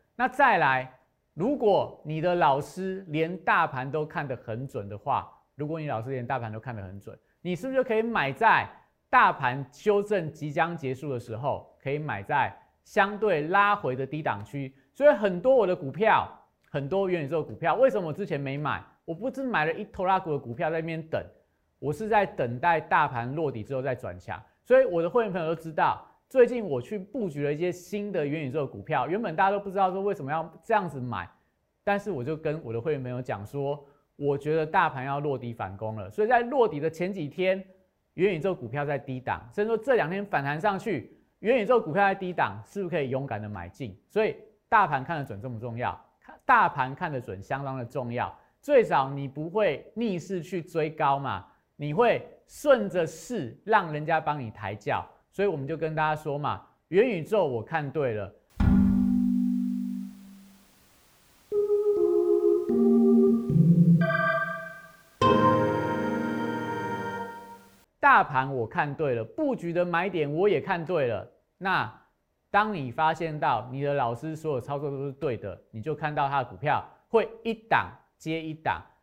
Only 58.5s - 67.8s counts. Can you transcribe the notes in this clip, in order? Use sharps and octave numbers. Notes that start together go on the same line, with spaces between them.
G3 B3
G#4
F4 G#4
A#3 G4
D3 E3 F3
E5 D6 G6
G2 A#2 D#3 G#3 A#4 C5 G6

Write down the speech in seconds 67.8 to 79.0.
大盘我看对了，布局的买点我也看对了。那当你发现到你的老师所有操作都是对的，你就看到他的股票会一档接一档，